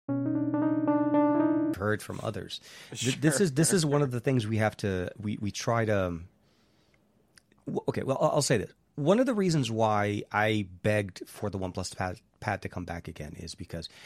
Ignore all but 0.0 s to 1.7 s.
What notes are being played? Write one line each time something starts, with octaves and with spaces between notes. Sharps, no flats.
B2 C#4
D#4
D4
D4
D#4
D4
D4
E4
D#4